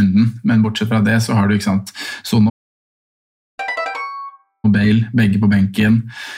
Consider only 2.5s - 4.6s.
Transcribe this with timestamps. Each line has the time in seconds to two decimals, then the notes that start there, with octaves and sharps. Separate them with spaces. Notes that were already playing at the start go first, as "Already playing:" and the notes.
3.59 G5
3.68 B5
3.77 E5
3.86 G5
3.95 C#6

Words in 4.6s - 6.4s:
og Bale begge på benken.